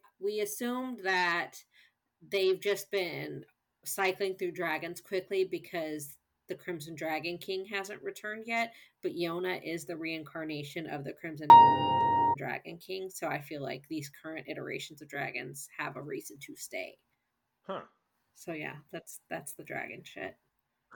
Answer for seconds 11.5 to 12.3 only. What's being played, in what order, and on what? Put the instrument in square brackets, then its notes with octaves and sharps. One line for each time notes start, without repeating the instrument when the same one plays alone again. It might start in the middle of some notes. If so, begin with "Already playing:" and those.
Already playing: [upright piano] A#5